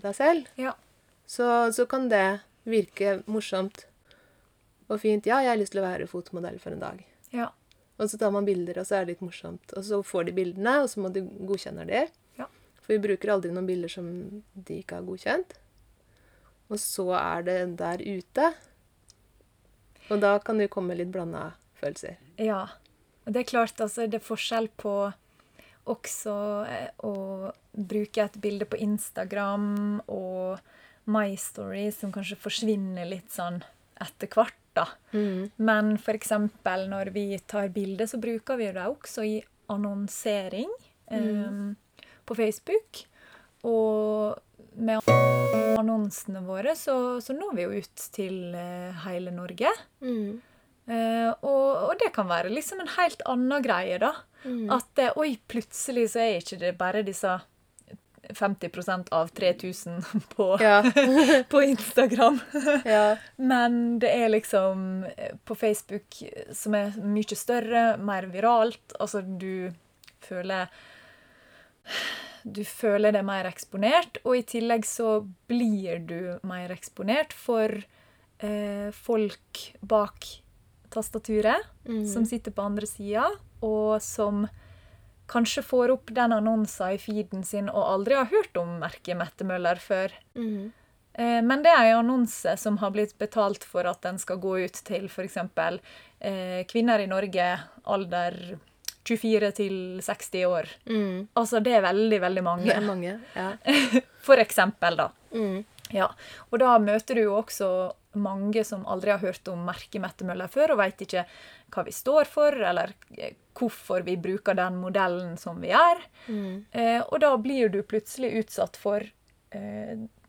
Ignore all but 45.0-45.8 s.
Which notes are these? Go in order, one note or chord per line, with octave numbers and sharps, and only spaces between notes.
B2 C#5
A3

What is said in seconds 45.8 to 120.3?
annonsene våre så, så når vi jo ut til uh, hele Norge. Eh, og, og det kan være liksom en helt annen greie, da. At det, oi, plutselig så er ikke det bare disse 50% av 3000 på, Ja. på Instagram. ja. Men det er liksom eh, på Facebook eh, som er mye større, mer viralt. Altså, du føler Du føler deg mer eksponert, og i tillegg så blir du mer eksponert for eh, folk bak tastaturet, som sitter på andre sida, og som kanskje får opp den annonsen i feeden sin og aldri har hørt om merket Mette Møller før. Mm. Eh, Men det er en annonse som har blitt betalt for at den skal gå ut til f.eks. Eh, kvinner i Norge alder 24 til 60 år. Mm. Altså, det er veldig, veldig Det mange. er mange. Ja. For eksempel, da. Mm. Ja. Og da møter du jo også mange som aldri har hørt om merket Mette Møller før, og veit ikke hva vi står for, eller eh, hvorfor vi bruker den modellen som vi gjør. Mm. Eh, og da blir du plutselig utsatt for eh,